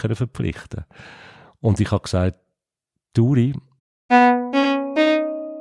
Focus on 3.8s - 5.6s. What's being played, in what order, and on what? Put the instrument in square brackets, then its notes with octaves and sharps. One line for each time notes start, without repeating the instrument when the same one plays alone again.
[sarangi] B3
C#4
D#4